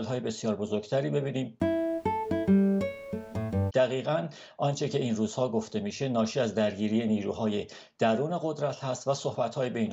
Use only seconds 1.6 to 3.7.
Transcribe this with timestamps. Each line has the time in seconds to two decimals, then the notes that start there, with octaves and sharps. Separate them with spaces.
1.61 E4
2.05 A4
2.31 E4
2.47 G3
2.81 C#5
3.13 A3
3.35 A2
3.52 G2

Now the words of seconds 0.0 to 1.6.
های بسیار بزرگتری ببینیم.